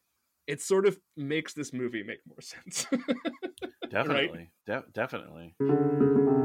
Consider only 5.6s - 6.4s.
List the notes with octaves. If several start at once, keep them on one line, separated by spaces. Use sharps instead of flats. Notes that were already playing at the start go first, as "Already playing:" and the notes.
Already playing: C#3
D3
C#3
C#3
C3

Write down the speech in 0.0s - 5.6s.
it sort of makes this movie make more sense. definitely, right? De- definitely.